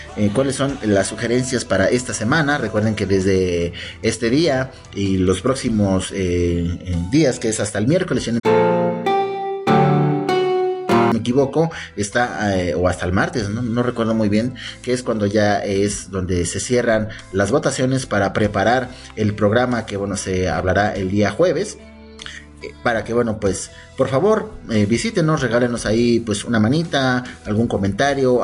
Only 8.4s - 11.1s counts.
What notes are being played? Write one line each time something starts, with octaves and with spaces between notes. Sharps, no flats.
A#2 F3 G#3 A4
G4
D3 F#3 A3 G4
F#4
A#2 G3 F4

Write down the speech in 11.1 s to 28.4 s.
me equivoco está eh, o hasta el martes no, no recuerdo muy bien que es cuando ya es donde se cierran las votaciones para preparar el programa que bueno se hablará el día jueves. eh, para que bueno pues por favor eh, visítenos regálenos ahí pues una manita algún comentario